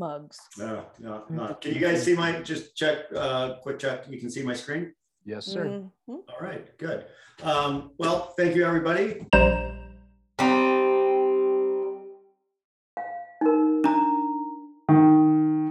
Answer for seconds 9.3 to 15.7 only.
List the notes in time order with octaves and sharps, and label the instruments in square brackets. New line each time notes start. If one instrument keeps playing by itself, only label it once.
[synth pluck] A#1 G3 C5 A#5 E7
[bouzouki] G3 C4 D#4
[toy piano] F5
D#4 A#4
[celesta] D4 A#5
[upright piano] D#3